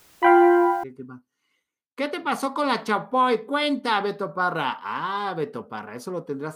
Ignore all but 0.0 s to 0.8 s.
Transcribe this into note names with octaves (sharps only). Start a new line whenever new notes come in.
F4 F5 G5 B5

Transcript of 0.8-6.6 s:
de que va. ¿Qué te pasó con la Chapoy? Cuenta, Beto Parra. Ah, Beto Parra, eso lo tendrás